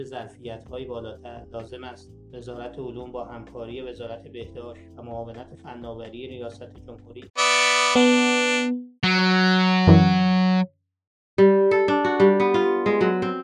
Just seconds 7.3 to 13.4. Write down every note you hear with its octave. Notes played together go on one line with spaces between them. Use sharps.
B3 D5 E5
B3 D4
F#3
F#2 E3
G3
A4
D4
F#4
G3
B3
F4
G#3
F#3
C4